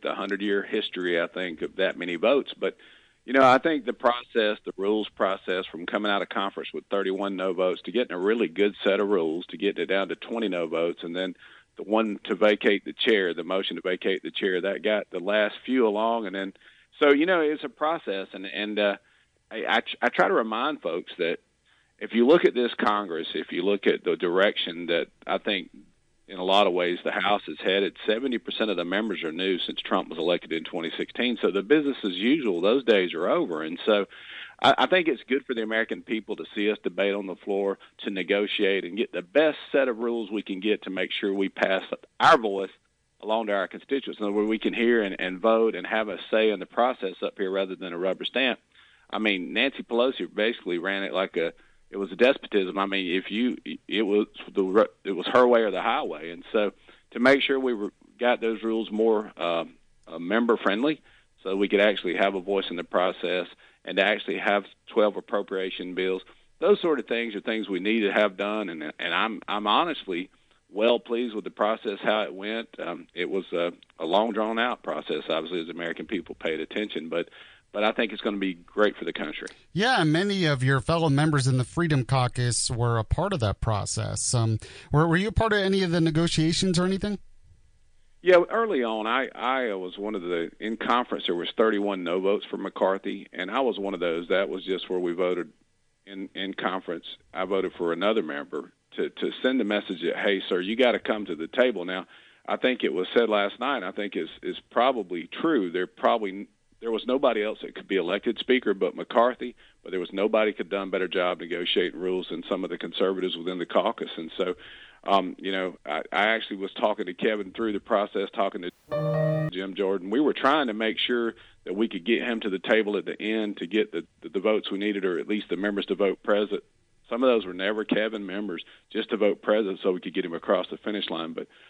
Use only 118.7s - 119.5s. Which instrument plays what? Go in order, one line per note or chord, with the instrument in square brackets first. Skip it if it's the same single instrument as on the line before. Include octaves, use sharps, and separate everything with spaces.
[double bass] D#3 [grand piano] D5
[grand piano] D#5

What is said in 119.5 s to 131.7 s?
Jim Jordan. We were trying to make sure that we could get him to the table at the end to get the, the, the votes we needed, or at least the members to vote present. Some of those were never Kevin members, just to vote present so we could get him across the finish line. But